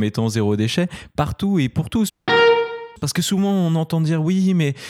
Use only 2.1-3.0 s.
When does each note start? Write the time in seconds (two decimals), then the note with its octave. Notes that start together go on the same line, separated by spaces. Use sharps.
2.29 A#4